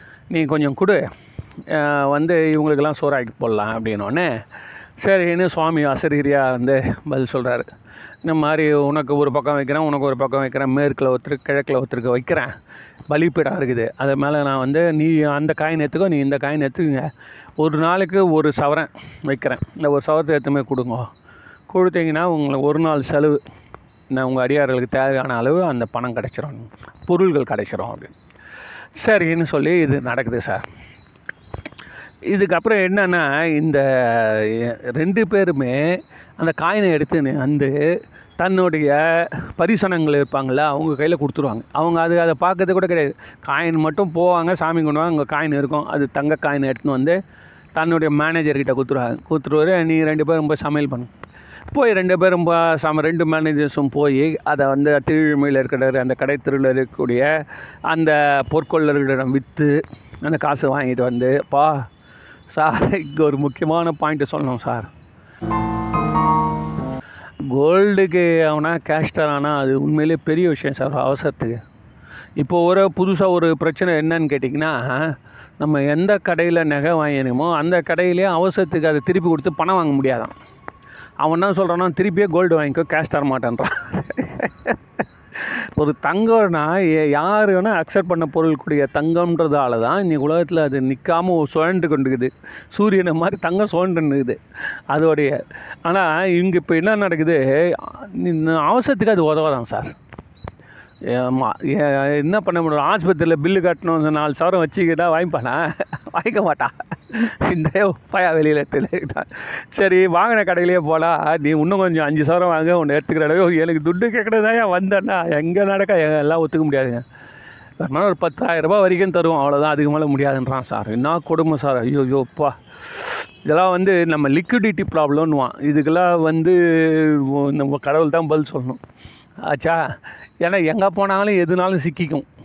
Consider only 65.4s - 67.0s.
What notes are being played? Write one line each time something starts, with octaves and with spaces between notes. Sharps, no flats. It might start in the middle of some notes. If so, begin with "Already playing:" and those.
Already playing: A#1 A2 F3 F#5
A5 C6
D#2 D#3 A3 C6 D#6
A#5 C#6
A#5 C#6
C3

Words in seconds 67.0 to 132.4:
கோல்டுக்கு அவனா கேஷ்டர் ஆனால் அது உண்மையிலே பெரிய விஷயம் சார் ஒரு அவசரத்துக்கு. இப்போ ஒரு புதுசாக ஒரு பிரச்சனை என்னன்னு கேட்டிங்கன்னா நம்ம எந்த கடையில் நகை வாங்கினோமோ அந்த கடையிலேயே அவசரத்துக்கு அதை திருப்பி கொடுத்து பணம் வாங்க முடியாதான். அவன் என்ன சொல்கிறான்னா திருப்பியே கோல்டு வாங்கிக்கோ கேஷ் தர மாட்டேன்றான். ஒரு தங்கம்னா ஏ- யார் வேணால் அக்செப்ட் பண்ண பொருள்கூடிய தங்கம்ன்றதால தான் இன்னைக்கு உலகத்தில் அது நிற்காமல் சுழண்டு கொண்டுக்குது சூரியனை மாதிரி தங்கம் சுழண்டுக்குது அதோடைய ஆனால் இங்கே இப்போ என்ன நடக்குது? அவசரத்துக்கு அது உதவாதான் சார். என்ன பண்ண முடியும்? ஆஸ்பத்திரியில் பில்லு கட்டணும் நாலு சவரம் வச்சுக்கிட்டா வாங்கிப்பானா? வாங்கிக்க மாட்டான் இந்த பயா வெளியில் எடுத்துக்கிட்டான் சரி வாங்கின கடையிலேயே போகலாம் நீ இன்னும் கொஞ்சம் அஞ்சு சவரம் வாங்க ஒன்று எடுத்துக்கிற அளவு. எனக்கு துட்டு கேட்குறதா ஏன் வந்தேன்னா எங்கே நடக்க? எல்லாம் ஒத்துக்க முடியாதுங்க. வேணுமா ஒரு பத்தாயிரம் ரூபாய் வரைக்கும் தருவோம். அவ்வளோதான் அதுக்கு மேலே முடியாதுன்றான் சார். என்ன கொடுமை சார்? ஐயோ ஐயோப்பா இதெல்லாம் வந்து நம்ம லிக்விடிட்டி ப்ராப்ளம்னுவான் இதுக்கெல்லாம் வந்து நம்ம கடவுள் தான் பதில் சொல்லணும். ஆச்சா? ஏன்னா எங்கே போனாலும் எதுனாலும் சிக்கிக்கும்.